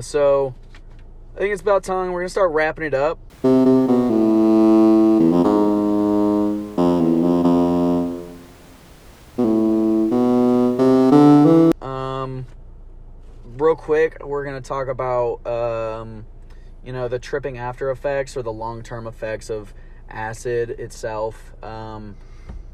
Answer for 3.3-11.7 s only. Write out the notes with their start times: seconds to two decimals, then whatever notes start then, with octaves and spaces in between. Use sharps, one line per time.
3.44 C3
3.65 C3
3.88 B2
4.10 A2
5.19 E2
5.32 F2
5.44 G#2
6.77 F2
7.00 E2
7.22 F2
7.44 F2
9.38 B2
9.45 A2
10.11 B2
10.79 C3
11.12 D3
11.45 E3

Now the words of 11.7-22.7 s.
Um. Real quick, we're gonna talk about um, you know, the tripping after effects or the long term effects of acid itself. Um.